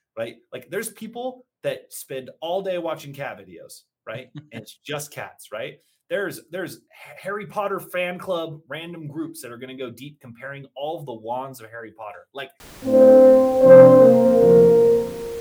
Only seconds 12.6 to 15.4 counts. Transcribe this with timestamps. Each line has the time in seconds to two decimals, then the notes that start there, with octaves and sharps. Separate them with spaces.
12.84 A2 A3 C4 D4 C5
13.61 C3 F3 A#3 C4 D4 C5
14.00 A#3 A#4
14.38 D2 C3 F3 A#3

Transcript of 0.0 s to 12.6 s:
right? Like there's people that spend all day watching cat videos. right? and it's just cats, right? There's there's Harry Potter fan club random groups that are going to go deep comparing all of the wands of Harry Potter. Like